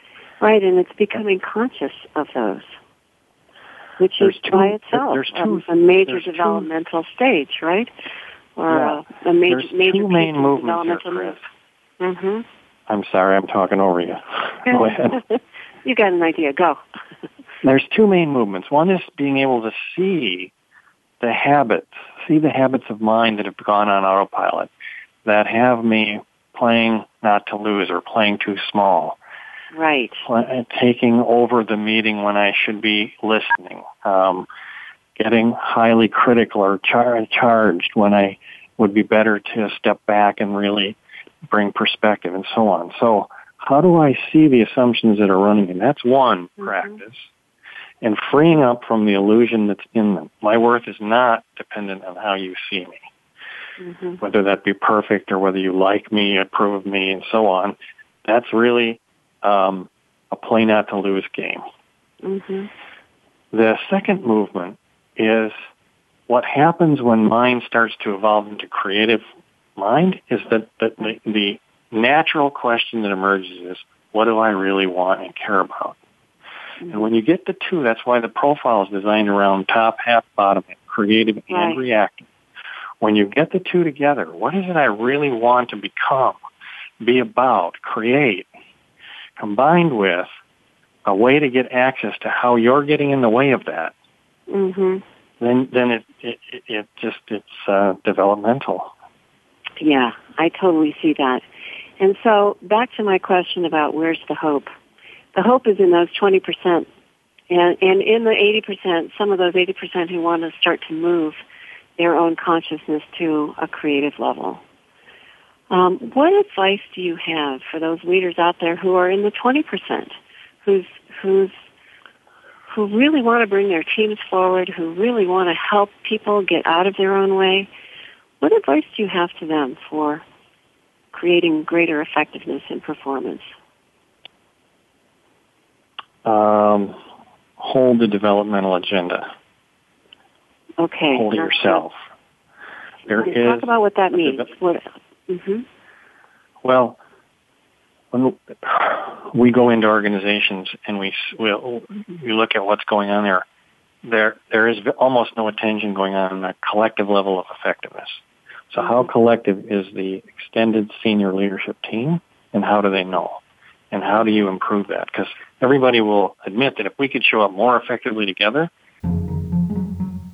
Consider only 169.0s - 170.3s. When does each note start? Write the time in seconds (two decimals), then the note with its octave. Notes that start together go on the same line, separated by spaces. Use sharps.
169.03 F#1 F2 C#3 F3
169.28 D#3
169.52 F3
169.70 G#3
169.75 F#3
170.00 F#3